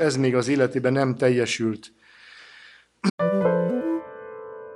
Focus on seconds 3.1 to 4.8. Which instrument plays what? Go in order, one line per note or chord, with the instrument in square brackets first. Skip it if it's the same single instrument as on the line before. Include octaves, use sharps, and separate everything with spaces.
[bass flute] F3 [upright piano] B4 D5
[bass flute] G3
[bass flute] F3 [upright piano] A4 B4 C5
[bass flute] B3
E4